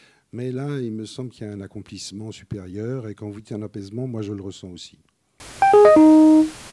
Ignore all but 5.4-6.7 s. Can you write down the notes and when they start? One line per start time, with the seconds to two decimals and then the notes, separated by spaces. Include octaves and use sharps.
5.62 G5
5.74 G#4
5.85 D#5
5.96 D#4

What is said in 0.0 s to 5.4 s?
Mais là, il me semble qu'il y a un accomplissement supérieur et quand vous dites un apaisement, moi je le ressens aussi.